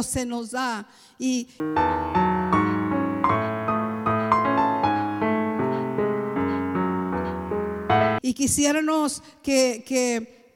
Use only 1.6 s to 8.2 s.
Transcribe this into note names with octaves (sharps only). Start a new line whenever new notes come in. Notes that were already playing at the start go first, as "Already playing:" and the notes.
Already playing: D#3
E2 A5
F#3 A5
G#2 C#6
C#4
C6
A2 C#6
A3 D#6
A2 D#6
C6
C#4
A5
G#2 G#5
A3
C3
G#3
F#2
F#3
E2
G#3
A2 F#5
E5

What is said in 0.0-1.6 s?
se nos da. Y,